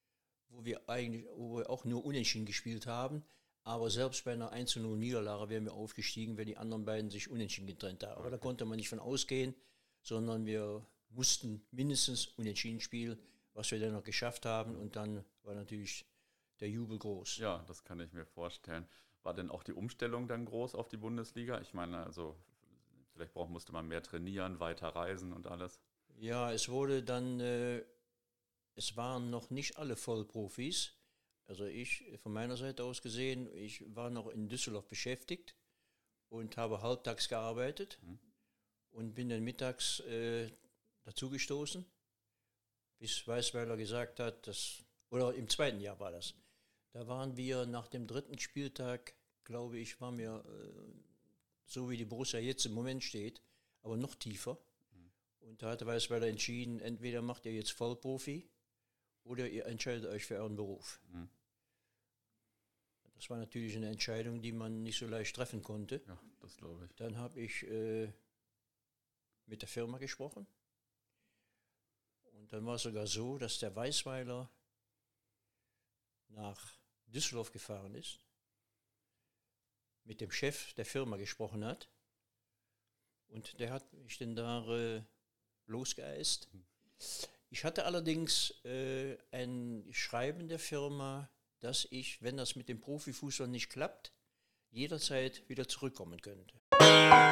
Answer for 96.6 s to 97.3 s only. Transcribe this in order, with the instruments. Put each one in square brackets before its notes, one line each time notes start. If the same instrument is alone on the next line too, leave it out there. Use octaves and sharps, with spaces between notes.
[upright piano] C#5
[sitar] D#3 G#3 [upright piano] B4 D#5
[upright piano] F#5 B5